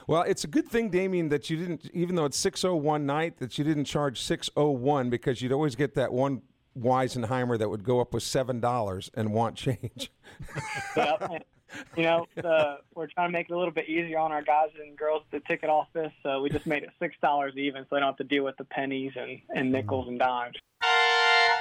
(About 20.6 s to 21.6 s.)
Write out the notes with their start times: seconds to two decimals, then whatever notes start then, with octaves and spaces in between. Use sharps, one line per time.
20.82 A#4 F5 F#5 A5 A#5 C6